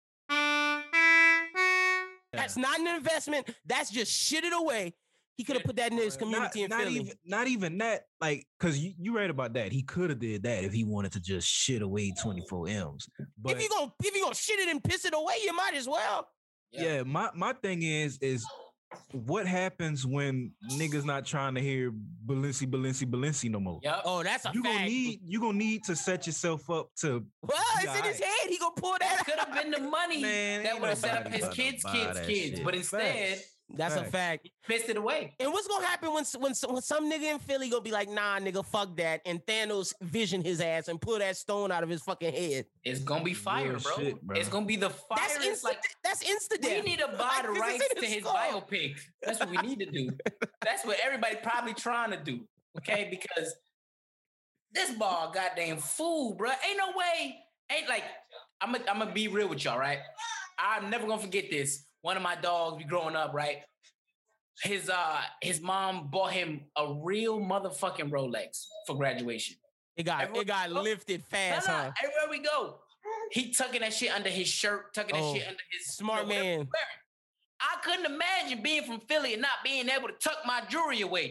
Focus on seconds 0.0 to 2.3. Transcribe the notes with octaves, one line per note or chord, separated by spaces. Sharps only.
D4
E4
F#4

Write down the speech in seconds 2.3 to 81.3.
that's not an investment. That's just shit it away. He could have put that in his community in not, not Philly. even not even that. Like, cause you, you right about that. He could have did that if he wanted to just shit away 24 M's. But if you gonna if you gonna shit it and piss it away, you might as well. yeah, my my thing is is what happens when niggas not trying to hear Balenci, Balenci, Balenci no more? Yep. Oh, that's a You gonna need you gonna need to set yourself up to well, it's in his head. He gonna pull That that. could have been the money Man, that would have set up his kids, kids, kids. shit. But instead, Facts. That's a fact. pissed it away. And what's gonna happen when when some, when some nigga in Philly gonna be like, nah, nigga, fuck that, and Thanos vision his ass and pull that stone out of his fucking head. It's gonna be fire, Real bro. shit, bro. It's gonna be the fire. That's instant. like that's instant. we need to buy Like, the this rights to his his skull. biopic. That's what we need to do. That's what everybody probably trying to do. Okay, because this ball goddamn fool, bro. Ain't no way. Ain't like I'm gonna I'm gonna be real with y'all, right? I'm never gonna forget this. One of my dogs be growing up, right? his uh his mom bought him a real motherfucking Rolex for graduation. It got Everyone- it got lifted fast, Nah, nah, huh? Everywhere we go, he tucking that shit under his shirt, tucking Oh, that shit under his smart whatever man. I couldn't imagine being from Philly and not being able to tuck my jewelry away,